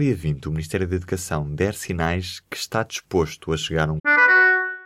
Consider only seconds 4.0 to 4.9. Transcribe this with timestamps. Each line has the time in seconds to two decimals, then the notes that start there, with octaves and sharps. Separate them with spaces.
4.06 D4
4.17 B4
4.28 F#4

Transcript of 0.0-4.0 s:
dia 20 o Ministério da Educação der sinais que está disposto a chegar a um